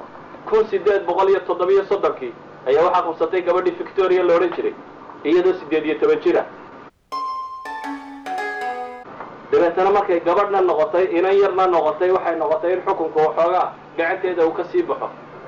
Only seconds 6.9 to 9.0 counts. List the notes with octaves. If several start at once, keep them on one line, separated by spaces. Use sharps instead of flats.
C6
A5
C#4
F#3
G#4
B3